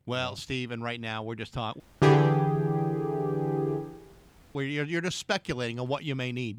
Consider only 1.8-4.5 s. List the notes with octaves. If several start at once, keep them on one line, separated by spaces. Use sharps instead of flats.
D3 E3 G4 G#4